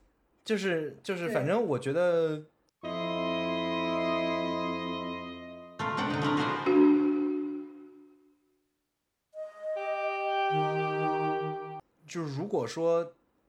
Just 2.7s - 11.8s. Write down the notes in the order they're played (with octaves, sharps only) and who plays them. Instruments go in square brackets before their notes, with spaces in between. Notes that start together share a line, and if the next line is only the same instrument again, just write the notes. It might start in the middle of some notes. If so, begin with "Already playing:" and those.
[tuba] F2 [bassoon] E4 [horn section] D#5 C6
[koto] A3 F4 A#4
C3 D4 F#5 G5
D3 D#4
F3 A3 E4 A#4
F4 F#4 G#4 A#4 C5 D5
[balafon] D4 F#4
[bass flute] D#5
[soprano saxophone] G4
[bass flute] D#3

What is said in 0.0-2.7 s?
就是就是，反正我觉得，